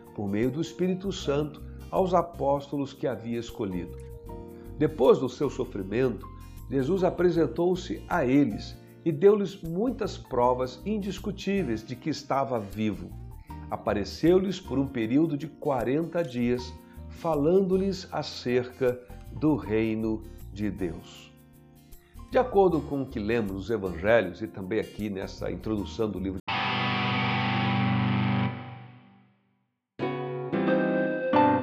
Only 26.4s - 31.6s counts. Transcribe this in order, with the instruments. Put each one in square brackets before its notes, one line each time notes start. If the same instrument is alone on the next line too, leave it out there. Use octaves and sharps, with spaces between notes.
[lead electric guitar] G2 B2
[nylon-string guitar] C#3 B3 F#4
[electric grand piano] E3 G3 C4 [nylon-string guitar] B3 F4
[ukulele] D#4 [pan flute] C5
[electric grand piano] G2 B2 C4 [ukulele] D4 A5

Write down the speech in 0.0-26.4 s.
por meio do Espírito Santo aos apóstolos que havia escolhido. Depois do seu sofrimento, Jesus apresentou-se a eles e deu-lhes muitas provas indiscutíveis de que estava vivo. Apareceu-lhes por um período de 40 dias, falando-lhes acerca do reino de Deus. De acordo com o que lemos nos evangelhos e também aqui nessa introdução do livro